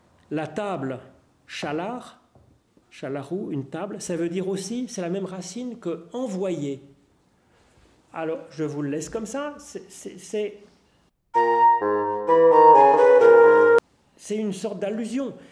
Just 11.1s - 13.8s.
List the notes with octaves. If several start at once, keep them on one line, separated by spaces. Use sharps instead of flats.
A#2 A#5
G#2
E3 B5
D#3 A#5
C#3 G#5
D#3
C#3 B4
A#2 A#4
G#2